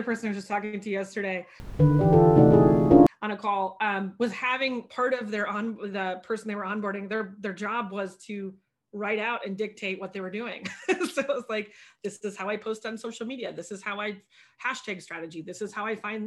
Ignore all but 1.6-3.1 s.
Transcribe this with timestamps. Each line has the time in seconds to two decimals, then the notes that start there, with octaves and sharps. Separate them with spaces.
1.79 D3 D#3 B4
1.99 E3 G4 D5
2.13 F4 A4
2.36 C3 A3 D#4 F#4 D5 F#5
2.50 E4 F#4 G#4
2.91 C#4 D4 E4 F4 A#4 C#5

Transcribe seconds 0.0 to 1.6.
person I was just talking to yesterday